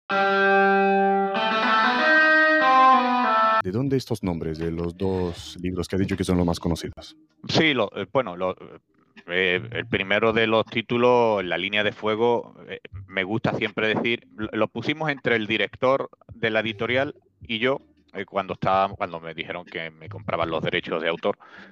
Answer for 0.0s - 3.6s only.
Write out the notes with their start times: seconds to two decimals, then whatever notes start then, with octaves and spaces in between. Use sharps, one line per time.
0.11 G3
1.36 A3
1.51 A3
1.62 B3
1.68 A3
1.83 B3
1.99 D#4
2.61 C4
2.93 B3
3.24 A3